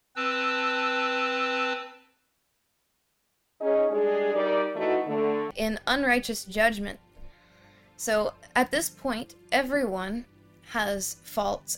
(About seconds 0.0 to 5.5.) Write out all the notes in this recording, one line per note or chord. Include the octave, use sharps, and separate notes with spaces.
C4 B4 A5 E6
C#4 D#4 G#4
G3 G#3 D4 G#4
G3 D#4 A#4 D5
E3 A3 D#4 F#4
D3 A3